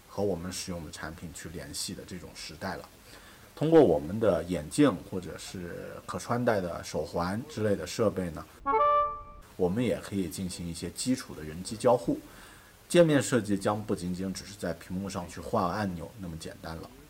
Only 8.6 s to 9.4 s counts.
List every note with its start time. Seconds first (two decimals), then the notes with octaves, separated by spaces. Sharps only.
8.66 C#4
8.73 A4
8.79 D5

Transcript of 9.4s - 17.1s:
我们也可以进行一些基础的人机交互。界面设计将不仅仅只是在屏幕上去画按钮那么简单了。